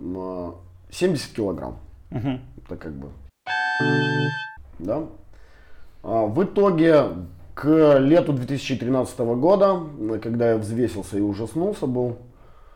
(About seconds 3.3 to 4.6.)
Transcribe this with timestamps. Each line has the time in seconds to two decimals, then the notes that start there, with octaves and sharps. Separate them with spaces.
3.47 F#5 A5 G6 G#6
3.80 B2 D3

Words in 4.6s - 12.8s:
да. А, В итоге к лету 2013 года, э, когда я взвесился и ужаснулся был,